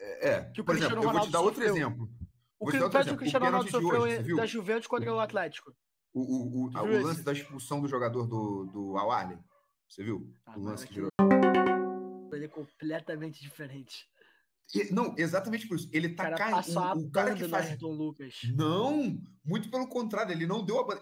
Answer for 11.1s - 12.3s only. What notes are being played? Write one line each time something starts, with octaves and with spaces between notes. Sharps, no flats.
G3
C4
F#4
F#4
F#4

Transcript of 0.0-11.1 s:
É, que o por exemplo, Cristiano eu vou te Ronaldo dar outro sofreu. exemplo. o, que- o outro pênalti que o exemplo. Cristiano Ronaldo sofreu hoje, da Juventus contra o Atlético. O, o, o, o lance da expulsão do jogador do, do Al-Ahly. Você viu? Ah, o mano, lance virou.